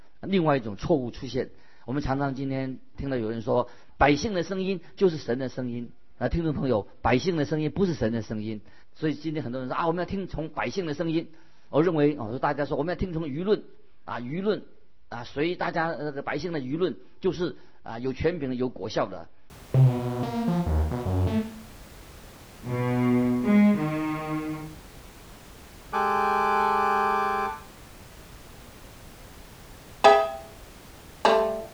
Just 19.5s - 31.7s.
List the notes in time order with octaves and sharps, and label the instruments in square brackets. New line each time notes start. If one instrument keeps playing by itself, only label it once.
[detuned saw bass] C3
B2
B2
A#3
F3
D#2
B2
F#2
A3
[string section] B2
G#3
D#3
[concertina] G#3 G4 A4 G#5 D6 F#6
[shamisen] G#4 E5 G5
G3 A3 F4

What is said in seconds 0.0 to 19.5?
另外一种错误出现。我们常常今天听到有人说，百姓的声音就是神的声音啊，听众朋友，百姓的声音不是神的声音。所以今天很多人说啊，我们要听从百姓的声音。我认为我说大家说我们要听从舆论啊，舆论啊，随大家那个百姓的舆论就是啊有权柄的有果效的。